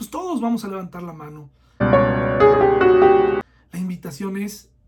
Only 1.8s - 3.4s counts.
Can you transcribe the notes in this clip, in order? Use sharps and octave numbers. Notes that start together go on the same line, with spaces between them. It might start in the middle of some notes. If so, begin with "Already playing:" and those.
Already playing: C#2 B2 G3 D5
C#5
G#4
G#4
G4
F#4
G4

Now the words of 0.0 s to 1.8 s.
Pues todos vamos a levantar la mano.